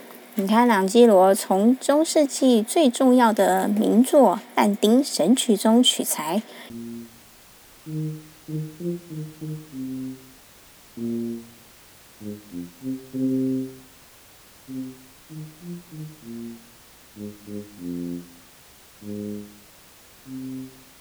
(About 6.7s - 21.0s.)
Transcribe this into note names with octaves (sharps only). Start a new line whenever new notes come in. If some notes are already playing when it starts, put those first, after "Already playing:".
Already playing: A#2
D#3
D#3
F3
D#3
D#3
C3
A#2
G#2
F2
C3
C3
C3
D#3
F3
D#3
A#2
G#2
G#2
F2
G#2
C3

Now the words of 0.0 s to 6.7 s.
米开朗基罗从中世纪最重要的名作《但丁神曲》中取材，